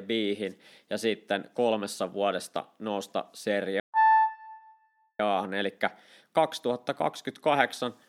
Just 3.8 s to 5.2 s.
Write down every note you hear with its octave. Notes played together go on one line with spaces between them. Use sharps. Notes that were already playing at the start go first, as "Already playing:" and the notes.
A5